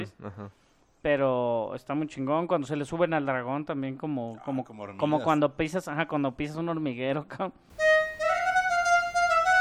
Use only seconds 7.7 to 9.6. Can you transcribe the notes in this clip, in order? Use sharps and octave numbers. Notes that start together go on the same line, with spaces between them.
D#5
D#5
E5
F#5
F5
F#5
F#5
F5
F5
F5
E5
F#5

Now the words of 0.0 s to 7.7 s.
zombies. Ajá. Pero está muy chingón cuando se le suben al dragón también como Ah, como como cuando pisas, ajá, cuando pisas un hormiguero,